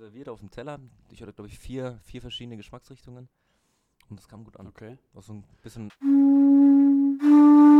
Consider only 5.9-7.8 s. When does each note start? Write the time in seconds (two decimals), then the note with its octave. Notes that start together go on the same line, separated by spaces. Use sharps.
6.02 C#4
7.21 D4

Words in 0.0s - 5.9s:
serviert auf dem Teller. Ich hatte, glaube ich, vier, vier verschiedene Geschmacksrichtungen. Und das kam gut an. Okay. War so ein bisschen